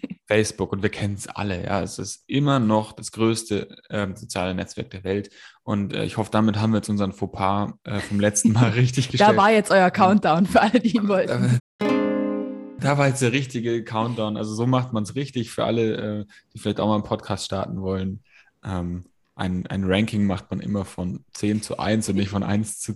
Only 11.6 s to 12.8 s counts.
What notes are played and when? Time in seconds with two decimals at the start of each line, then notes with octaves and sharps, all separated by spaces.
11.81 G#3
11.85 D4
11.89 C4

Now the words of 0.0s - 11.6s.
Facebook und wir kennen es alle. Ja, es ist immer noch das größte äh, soziale Netzwerk der Welt. Und äh, ich hoffe, damit haben wir jetzt unseren Fauxpas äh, vom letzten Mal richtig gestellt. da war jetzt euer Countdown für alle, die ihn wollten.